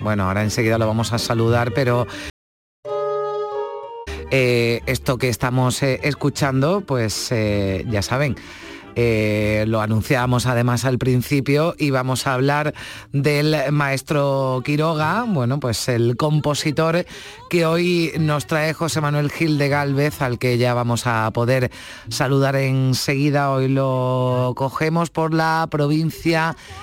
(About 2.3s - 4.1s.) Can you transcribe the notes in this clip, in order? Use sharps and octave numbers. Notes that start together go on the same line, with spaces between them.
D3 G#4 G#5
A#4 C#5
A#4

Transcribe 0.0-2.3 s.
Bueno, ahora enseguida lo vamos a saludar, pero